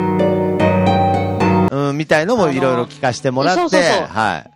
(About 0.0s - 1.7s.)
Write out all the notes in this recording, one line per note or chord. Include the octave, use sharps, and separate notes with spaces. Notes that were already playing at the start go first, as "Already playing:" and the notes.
Already playing: G2 D#3 F#3
D5
G2 D#3 F#3 D#5
G5
F#5
G2 D#3 F#3 A5